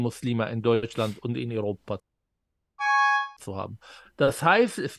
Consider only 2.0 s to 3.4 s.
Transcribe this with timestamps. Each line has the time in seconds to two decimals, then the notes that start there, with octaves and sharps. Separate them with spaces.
2.80 G#5 C#6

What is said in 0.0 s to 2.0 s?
Muslime in Deutschland und in Europa